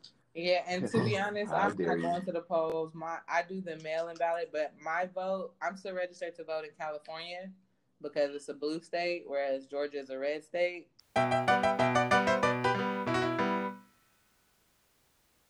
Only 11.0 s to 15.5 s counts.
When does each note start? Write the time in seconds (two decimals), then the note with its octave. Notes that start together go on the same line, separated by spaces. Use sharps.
11.16 B2 E5 G5
11.31 E5 G5
11.48 G3 B3 D5 F#5
11.63 E5 G5
11.79 B2 E5 G5
11.95 D5 F#5
12.11 G3 B3 D5 F#5
12.27 C5 E5
12.43 B2 B4 D5
12.64 G4 B4
12.75 G3 B3
13.06 B2 E4
13.14 F#4
13.22 E4
13.39 G3 B3